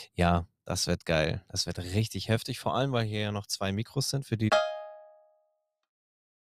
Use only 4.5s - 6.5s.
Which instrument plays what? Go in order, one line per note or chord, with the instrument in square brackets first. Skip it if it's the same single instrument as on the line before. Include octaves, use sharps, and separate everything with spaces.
[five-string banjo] D#5 F5 G#5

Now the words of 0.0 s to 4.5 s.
Ja, das wird geil. Das wird richtig heftig, vor allem, weil hier ja noch zwei Mikros sind, für die,